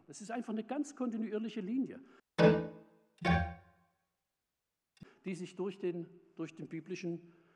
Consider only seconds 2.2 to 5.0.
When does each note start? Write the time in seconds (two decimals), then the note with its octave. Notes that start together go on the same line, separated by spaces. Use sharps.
2.39 E3 A3 D4 D#4 B4
3.25 F4 C#5 G5